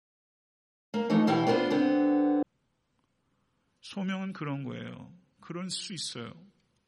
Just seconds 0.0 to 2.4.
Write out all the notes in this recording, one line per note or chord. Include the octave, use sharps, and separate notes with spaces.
A#3
E3 F3 A3 D#4
B2 E3 E4 G4 F5 G5
B3 D4 F4 A#4 C5
D3 B3 C4